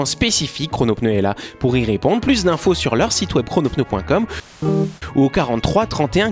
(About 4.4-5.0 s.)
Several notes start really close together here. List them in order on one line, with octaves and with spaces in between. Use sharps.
D#3 G4 G3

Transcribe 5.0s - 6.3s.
ou au 43 31